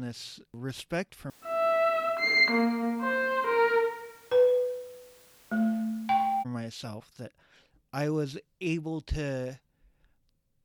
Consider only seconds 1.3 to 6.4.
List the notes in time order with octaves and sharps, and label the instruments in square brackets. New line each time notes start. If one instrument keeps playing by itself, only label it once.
[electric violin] E5
C7
A#3
C5
A#4
[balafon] B4
A3
G5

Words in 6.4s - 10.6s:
myself that I was able to